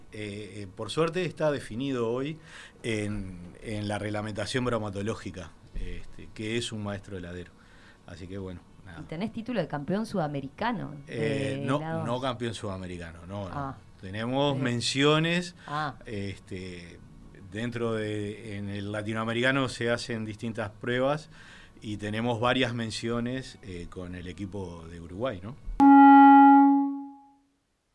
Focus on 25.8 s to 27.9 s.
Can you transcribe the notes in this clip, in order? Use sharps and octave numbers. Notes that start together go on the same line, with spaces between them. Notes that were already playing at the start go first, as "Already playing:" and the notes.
Already playing: C#4